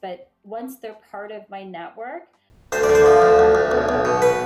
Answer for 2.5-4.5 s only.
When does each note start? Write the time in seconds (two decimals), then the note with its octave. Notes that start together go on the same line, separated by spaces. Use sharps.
2.72 D2 C5
2.83 D5
2.89 D3
2.95 C5
3.06 F3
3.22 D2
3.39 D2
3.55 D2
3.71 B1
3.89 B1
4.05 B2
4.22 B4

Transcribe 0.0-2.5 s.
But once they're part of my network